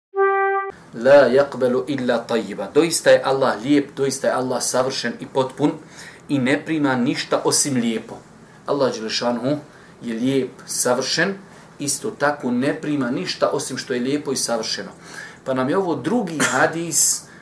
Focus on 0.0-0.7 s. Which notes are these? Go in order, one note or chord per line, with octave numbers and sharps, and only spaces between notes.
G4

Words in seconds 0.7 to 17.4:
la yaqbalu illa tajiba doista je Allah lijep doista je Allah savršen i potpun i ne prima ništa osim lijepo. Allah dželešanu je lijep savršen isto tako ne prima ništa osim što je lijepo i savršeno. Pa nam je ovo drugi hadis